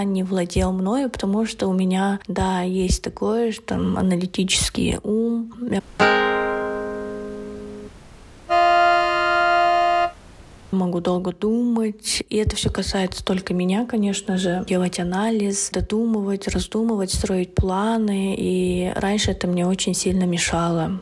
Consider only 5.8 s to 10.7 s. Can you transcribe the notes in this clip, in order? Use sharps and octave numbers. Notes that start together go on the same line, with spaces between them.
G#3 C4 A#4
F4 D#5 F5 F6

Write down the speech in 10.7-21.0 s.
могу долго думать, и это все касается только меня, конечно же, делать анализ, додумывать, раздумывать, строить планы, и раньше это мне очень сильно мешало.